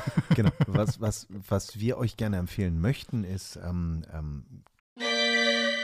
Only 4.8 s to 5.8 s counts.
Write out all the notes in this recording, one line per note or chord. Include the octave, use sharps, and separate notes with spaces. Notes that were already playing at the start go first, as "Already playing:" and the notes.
A#3 D5 G6 B6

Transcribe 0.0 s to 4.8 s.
genau. Was, was, was wir euch gerne empfehlen möchten, ist, ähm, ähm,